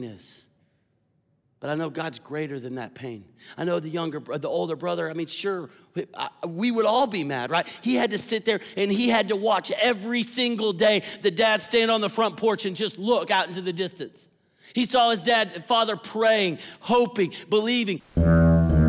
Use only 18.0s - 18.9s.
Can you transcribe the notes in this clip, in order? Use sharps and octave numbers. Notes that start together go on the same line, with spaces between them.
E2
D#2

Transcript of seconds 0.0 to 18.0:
is. But I know God's greater than that pain. I know the younger, the older brother, I mean, sure, we would all be mad, right? He had to sit there and he had to watch every single day the dad stand on the front porch and just look out into the distance. He saw his dad, father praying, hoping, believing,